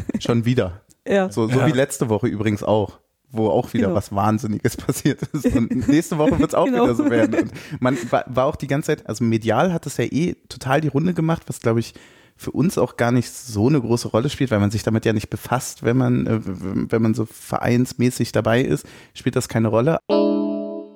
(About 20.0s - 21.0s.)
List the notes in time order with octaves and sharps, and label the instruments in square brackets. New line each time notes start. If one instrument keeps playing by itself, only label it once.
[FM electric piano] G#3 D4 E4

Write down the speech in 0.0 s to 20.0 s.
schon wieder. Ja. So, so Ja. wie letzte Woche übrigens auch, wo auch wieder Genau. was Wahnsinniges passiert ist. Und nächste Woche wird es auch Genau. wieder so werden. Und man war, war auch die ganze Zeit, also medial hat es ja eh total die Runde gemacht, was glaube ich für uns auch gar nicht so eine große Rolle spielt, weil man sich damit ja nicht befasst, wenn man, äh, wenn man so vereinsmäßig dabei ist, spielt das keine Rolle.